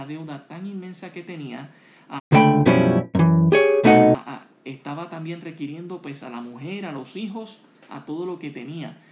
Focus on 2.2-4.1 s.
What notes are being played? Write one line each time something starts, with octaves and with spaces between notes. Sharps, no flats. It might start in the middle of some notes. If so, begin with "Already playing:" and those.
C#2 D3 A3 D4 G5 B5
F#2 B2 F3 G3 C#4 E4
F#2 E3
G4 G#4 C#5
C2 B2 A3 D#4 D#5 F#5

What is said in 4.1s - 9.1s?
estaba también requiriendo pues a la mujer, a los hijos, a todo lo que tenía,